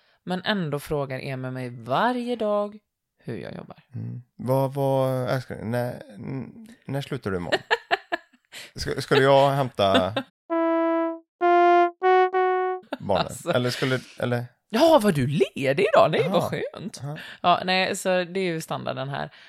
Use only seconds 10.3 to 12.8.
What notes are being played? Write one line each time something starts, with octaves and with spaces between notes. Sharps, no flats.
E4
F4
F#4
F#4